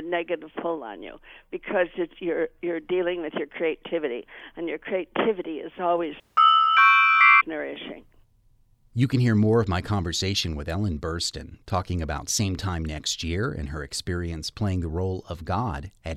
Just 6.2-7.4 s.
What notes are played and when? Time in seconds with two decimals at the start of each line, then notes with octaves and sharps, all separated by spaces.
6.37 D#6 E6
6.77 C#6 E6 F#6 G6 D7
7.20 D6 B6 C7 D7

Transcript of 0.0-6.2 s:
negative pull on you because it's you're you're dealing with your creativity and your creativity is always